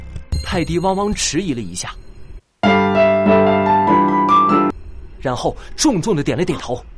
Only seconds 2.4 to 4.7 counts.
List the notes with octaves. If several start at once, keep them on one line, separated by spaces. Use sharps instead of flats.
G2 D3 G3 F5
E5
G2 D3 G3 E5
F5
A5
E3 G3 D4 F4 B5
B5
D6
E3 G3 D4 F4 E6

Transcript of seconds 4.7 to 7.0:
然后重重的点了点头。